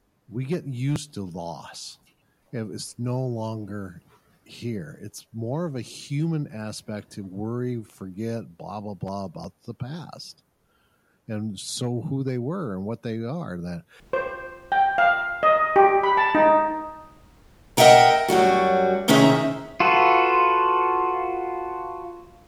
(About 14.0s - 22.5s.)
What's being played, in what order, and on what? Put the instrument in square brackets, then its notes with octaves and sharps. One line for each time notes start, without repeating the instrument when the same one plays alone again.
[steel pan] C5
G5
F5
D#5
G4
B5
A5
D#4
[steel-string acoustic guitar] A#4 D#5 E5 F#5 G5 A#5
F#2 F#3 G3 F#4
C3 D#3 C#4 D#4 G#4 E5
[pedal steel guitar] F4 F#4 A4 B4